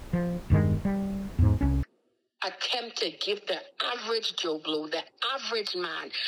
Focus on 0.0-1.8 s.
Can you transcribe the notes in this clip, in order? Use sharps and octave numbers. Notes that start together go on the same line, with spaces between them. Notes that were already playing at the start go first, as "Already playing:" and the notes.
F3
E1 G2 D#3 G#3
G3
E2 G#2
C2 C#4